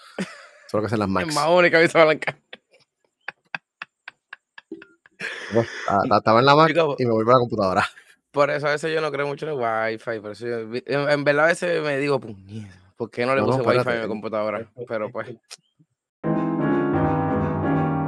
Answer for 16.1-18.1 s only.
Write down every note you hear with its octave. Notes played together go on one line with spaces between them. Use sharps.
E3 G#3 C4 D#4
D3 F3 G#3 C#4
G2 D#3 G3 C4 D#4
F#2 D#3 G#3 B3
D#3 G3 A#3 C#4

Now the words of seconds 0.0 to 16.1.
Eso es lo que hacen las Macs. Mahoney, cabeza blanca. estaba en la Mac y me voy para la computadora. Por eso a veces yo no creo mucho en el Wi-Fi. Por eso en, verdad a veces me digo, ¿por qué no le puse Wi-Fi a mi computadora? Pero pues.